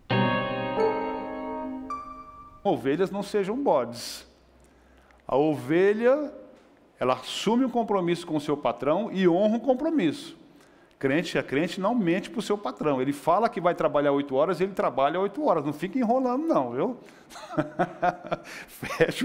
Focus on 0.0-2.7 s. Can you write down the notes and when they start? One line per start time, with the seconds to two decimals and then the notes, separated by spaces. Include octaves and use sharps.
0.11 B2 G3 C4 D#4 C#5
0.77 G#3 A4 C#7
1.90 D6